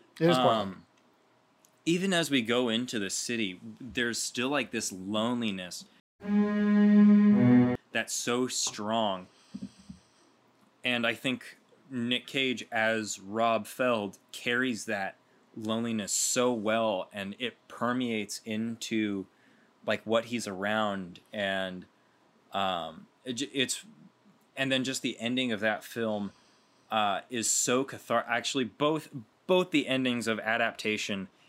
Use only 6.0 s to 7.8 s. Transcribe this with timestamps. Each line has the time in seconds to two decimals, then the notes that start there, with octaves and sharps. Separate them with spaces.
6.23 G#3
7.37 B2